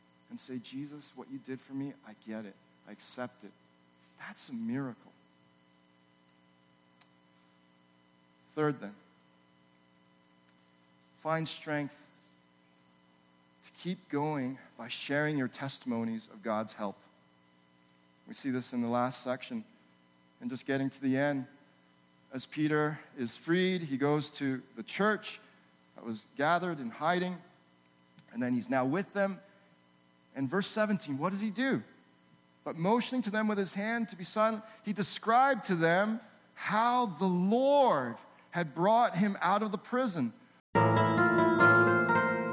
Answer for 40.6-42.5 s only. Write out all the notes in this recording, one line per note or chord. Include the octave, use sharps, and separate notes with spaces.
A2 E3 A#3 E4 A#4
E4
F4
E4
A2 E3 A#3 E4 F4
C5
A#4
C5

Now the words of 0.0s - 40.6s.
and say, Jesus, what you did for me, I get it, I accept it. That's a miracle. Third, then, find strength to keep going by sharing your testimonies of God's help. We see this in the last section. And just getting to the end, as Peter is freed, he goes to the church that was gathered in hiding. And then he's now with them. And verse 17, what does he do? But motioning to them with his hand to be silent, he described to them how the Lord had brought him out of the prison.